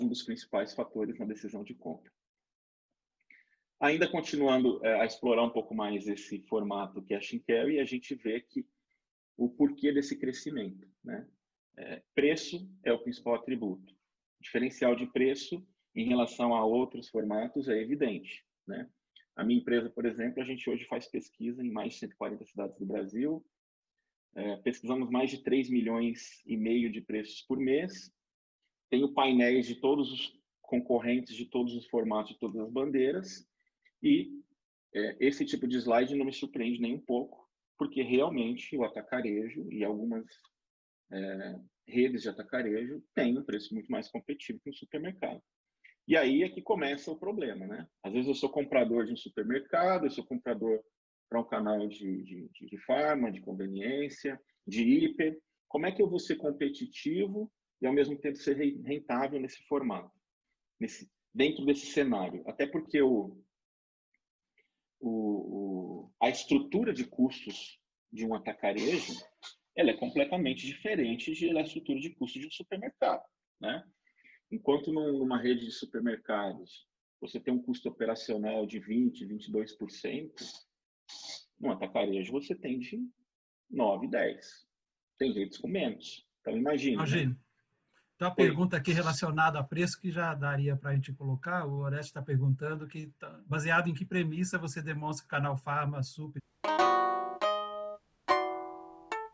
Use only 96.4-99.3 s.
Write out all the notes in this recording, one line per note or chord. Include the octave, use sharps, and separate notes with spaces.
G#3 D#4
F3 G3 B3 F#4
G#3 D#5
E3 F#4 D5 C6
A4